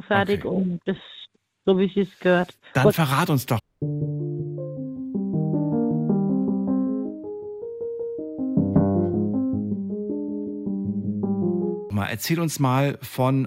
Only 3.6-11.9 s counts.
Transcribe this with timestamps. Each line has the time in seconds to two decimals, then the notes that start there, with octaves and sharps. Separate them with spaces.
3.82 D3
4.01 D3
4.19 F4
4.39 D3
4.58 C5
4.77 C4
4.96 C4
5.14 G3
5.33 D#3
5.53 D4
5.72 A#3
5.90 D#3
6.09 G3
6.29 C4
6.48 G3
6.67 C4
6.86 G#3
7.05 D#4
7.24 G#4
7.42 G#4
7.62 A#4
7.81 A#4
7.99 A#4
8.18 D#4
8.38 C4
8.57 G2
8.76 G2
8.95 F3
9.13 G#2
9.34 C4
9.53 G#2
9.71 G3
9.90 G#3
10.09 D4
10.28 G#3
10.47 D4
10.66 G3
10.84 G#2
11.04 G#2
11.23 G3
11.42 F3
11.61 G#4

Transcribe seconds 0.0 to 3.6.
fertig okay. und das so wie es gehört. Dann Gott. verrat uns doch